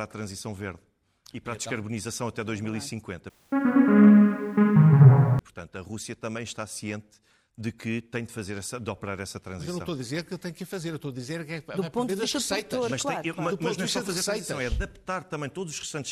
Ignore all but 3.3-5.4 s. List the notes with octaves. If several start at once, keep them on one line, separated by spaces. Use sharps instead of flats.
C#4
B3
C#4
G#3
G#3
D#3
C#3
B2
C#3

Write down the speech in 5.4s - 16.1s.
Portanto, a Rússia também está ciente de que tem de, fazer essa, de operar essa Mas eu transição. não estou a dizer que tem que fazer, eu estou a dizer que é vai Do ponto perder de das vista receitas. produtor, Mas, Claro, tem, claro. mas, ponto mas de não é só fazer transição, é adaptar também todos os restantes